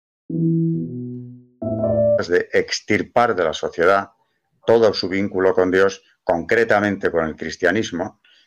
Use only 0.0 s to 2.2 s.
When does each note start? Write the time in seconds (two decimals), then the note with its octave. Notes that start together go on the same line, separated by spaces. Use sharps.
0.30 E3
0.74 B2
1.62 A2 E5
1.79 E5
1.84 D5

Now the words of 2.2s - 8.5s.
es de extirpar de la sociedad todo su vínculo con Dios concretamente con el cristianismo,